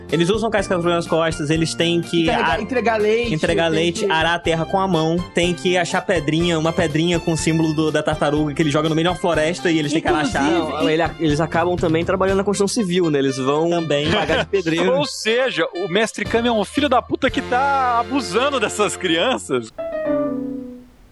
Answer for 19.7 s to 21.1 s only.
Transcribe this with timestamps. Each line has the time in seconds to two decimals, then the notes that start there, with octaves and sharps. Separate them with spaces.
19.78 E5
19.92 D#5
20.05 C#3 D4 D5
20.25 B3